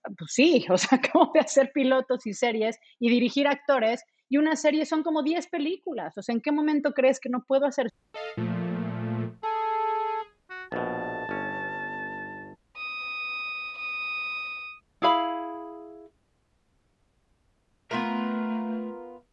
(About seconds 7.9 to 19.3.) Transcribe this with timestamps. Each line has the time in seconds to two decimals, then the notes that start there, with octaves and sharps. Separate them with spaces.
8.14 A4 D#5 F5
8.37 A#2 F3 A3
9.43 G#4 A4
10.50 F#4
10.72 A#1 B2 A5
11.29 G1 C#4
12.77 D#6
13.78 D#6
15.02 E4 G#4 F5 B5
17.91 A3 B3 F4 A#4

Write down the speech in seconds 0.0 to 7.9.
pues sí, o sea, acabo de hacer pilotos y series y dirigir actores y una serie son como 10 películas, o sea, ¿en qué momento crees que no puedo hacer